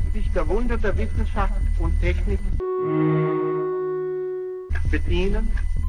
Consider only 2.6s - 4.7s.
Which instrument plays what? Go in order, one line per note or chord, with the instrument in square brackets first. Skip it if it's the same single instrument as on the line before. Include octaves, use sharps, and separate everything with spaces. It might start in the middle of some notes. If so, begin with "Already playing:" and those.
Already playing: [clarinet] F#4
[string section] D#3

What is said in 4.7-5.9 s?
bedienen